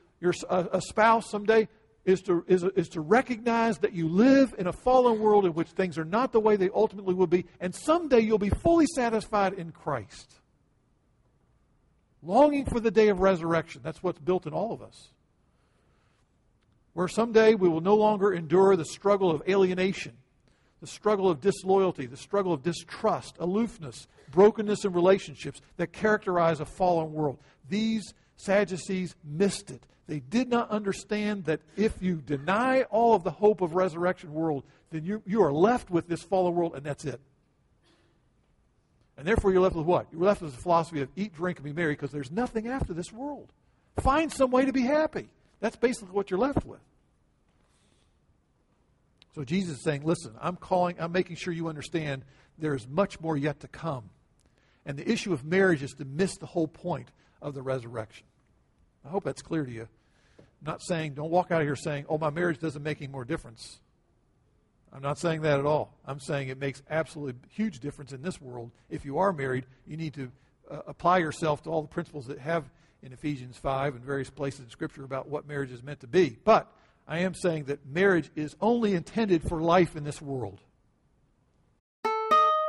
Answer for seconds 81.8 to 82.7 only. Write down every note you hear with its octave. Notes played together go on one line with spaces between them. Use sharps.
A4
D#5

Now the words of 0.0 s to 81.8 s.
your a, a spouse someday, is to, is, is to recognize that you live in a fallen world in which things are not the way they ultimately will be, and someday you'll be fully satisfied in Christ. Longing for the day of resurrection. That's what's built in all of us. Where someday we will no longer endure the struggle of alienation the struggle of disloyalty, the struggle of distrust, aloofness, brokenness in relationships that characterize a fallen world. These Sadducees missed it. They did not understand that if you deny all of the hope of resurrection world, then you, you are left with this fallen world and that's it. And therefore you're left with what? You're left with the philosophy of eat, drink, and be merry because there's nothing after this world. Find some way to be happy. That's basically what you're left with. So Jesus is saying, listen, I'm calling, I'm making sure you understand there is much more yet to come. And the issue of marriage is to miss the whole point of the resurrection. I hope that's clear to you. I'm not saying, don't walk out of here saying, oh, my marriage doesn't make any more difference. I'm not saying that at all. I'm saying it makes absolutely huge difference in this world. If you are married, you need to uh, apply yourself to all the principles that have in Ephesians 5 and various places in Scripture about what marriage is meant to be. But I am saying that marriage is only intended for life in this world.